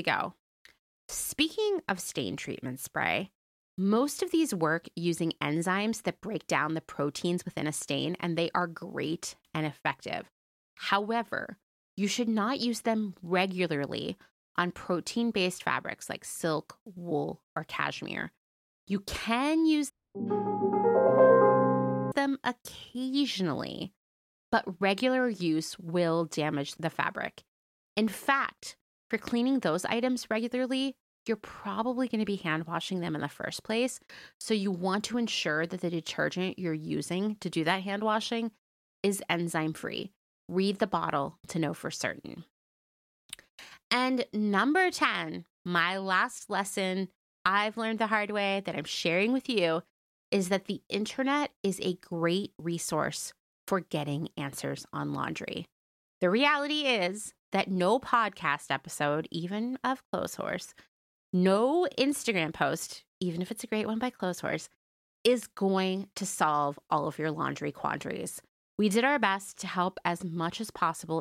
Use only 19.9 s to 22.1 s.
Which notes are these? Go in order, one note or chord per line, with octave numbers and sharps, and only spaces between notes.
A#2 G3
G#4
G#4
A#2 G3 G4
G#4
A#4
C5
C3 G3 C5
C5
A#4
G#4
C3 G3